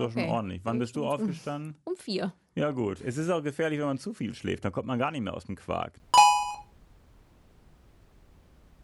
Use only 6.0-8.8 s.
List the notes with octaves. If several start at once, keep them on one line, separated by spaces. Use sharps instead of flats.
G#5 B5